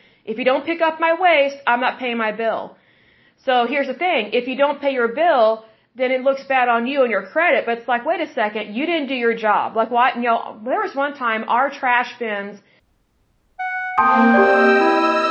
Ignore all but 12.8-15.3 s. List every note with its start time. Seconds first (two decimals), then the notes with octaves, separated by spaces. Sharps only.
13.59 F#5
13.98 A#3 C4 G5 A5 C6 D#6
14.34 G4 D5 D#5 E6
14.80 E4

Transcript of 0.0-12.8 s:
If you don't pick up my waste, I'm not paying my bill. So here's the thing. If you don't pay your bill, then it looks bad on you and your credit. But it's like, wait a second, you didn't do your job. Like what? You know, there was one time our trash bins,